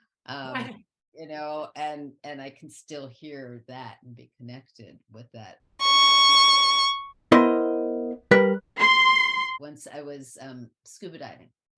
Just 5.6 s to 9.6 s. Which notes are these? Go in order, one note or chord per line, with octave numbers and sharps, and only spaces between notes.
C#6
B3 E4 A#4 C5 D#5 C6
G3 A#4 B4
C6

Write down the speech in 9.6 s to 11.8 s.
Once i was um scuba diving